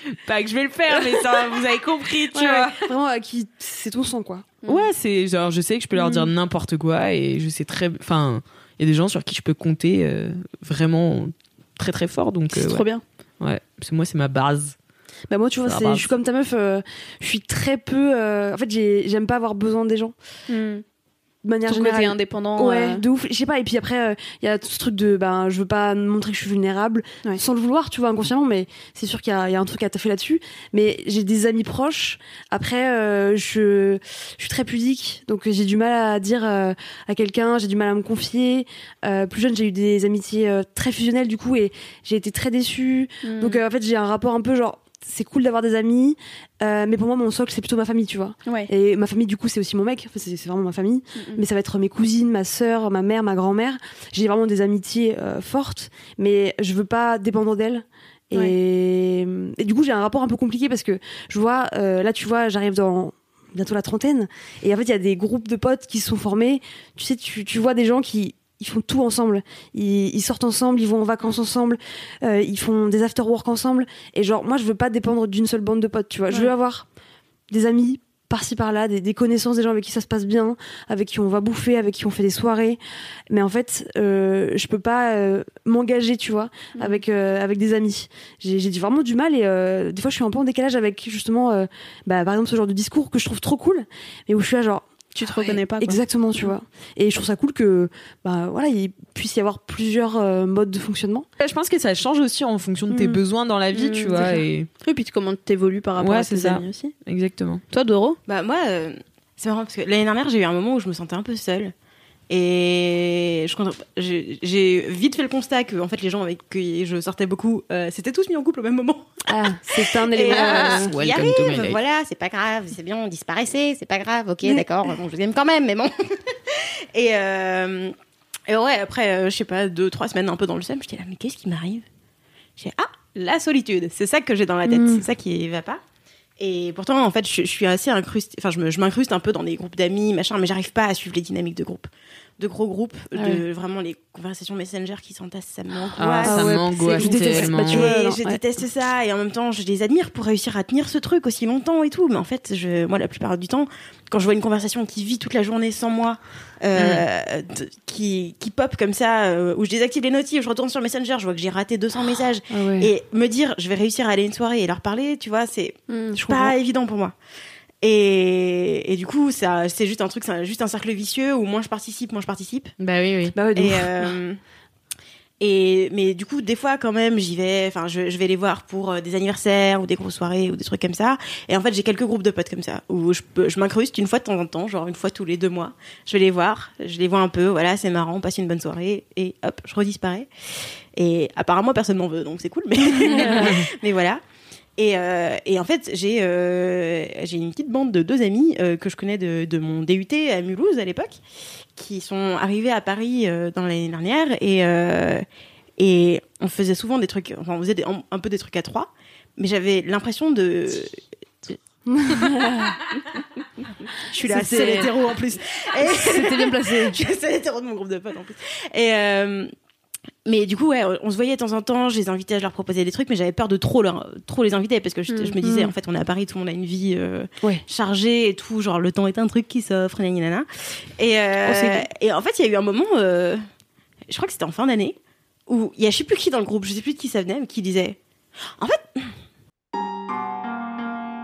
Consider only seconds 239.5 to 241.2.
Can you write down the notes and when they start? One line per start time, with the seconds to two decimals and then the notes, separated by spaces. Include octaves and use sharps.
239.73 G3 G#5 A#5
240.09 B2 C6 D6
240.44 A#3
240.78 A#3